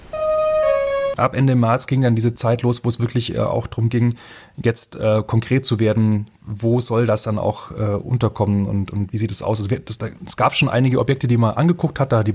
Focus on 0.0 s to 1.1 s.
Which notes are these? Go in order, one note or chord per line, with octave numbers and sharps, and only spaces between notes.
D#5
D#5
C#5
C#5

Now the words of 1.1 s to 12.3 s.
Ab Ende März ging dann diese Zeit los, wo es wirklich äh, auch darum ging, jetzt äh, konkret zu werden, wo soll das dann auch äh, unterkommen und, und wie sieht es aus? Es, wird, das, es gab schon einige Objekte, die man angeguckt hat, da hat die